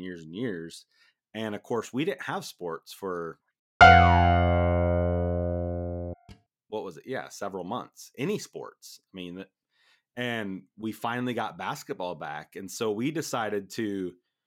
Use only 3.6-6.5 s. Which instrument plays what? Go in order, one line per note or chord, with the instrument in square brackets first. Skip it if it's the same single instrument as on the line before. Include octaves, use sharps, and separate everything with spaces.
[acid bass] F2 [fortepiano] F5 F#5 F6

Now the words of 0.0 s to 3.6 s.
years and years. And of course, we didn't have sports for